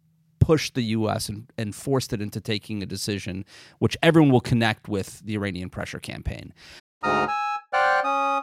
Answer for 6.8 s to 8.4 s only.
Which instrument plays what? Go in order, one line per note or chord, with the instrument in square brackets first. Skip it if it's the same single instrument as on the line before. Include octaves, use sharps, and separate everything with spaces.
[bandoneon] D2 G#2 A#5 D#6 F6
G#5 E6
C5 D5 F#5 G5 F6 F#6
C#4 D#6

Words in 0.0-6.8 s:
pushed the U.S. and, and forced it into taking a decision which everyone will connect with the Iranian pressure campaign.